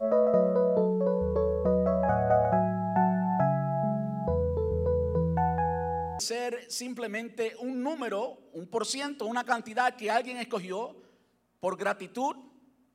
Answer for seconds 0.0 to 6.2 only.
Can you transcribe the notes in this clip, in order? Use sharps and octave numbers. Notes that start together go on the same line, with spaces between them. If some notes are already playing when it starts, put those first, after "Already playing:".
Already playing: A3 C#5 E5
B4 D#5
E5
F#3 B4 D#5
B4
F#3 A4
C#5
B4
D#2
A4 C#5
F#3 B4 D#5
C#5 E5
G#5
A2 D#5 F#5
D#5 F#5
F#5
F#3 E5 G#5
F#3 F#5 A5
C#3 E5 G#5
G#3
E2 B4
A4
E2
B4
E3 B4
F#5 A5
G#5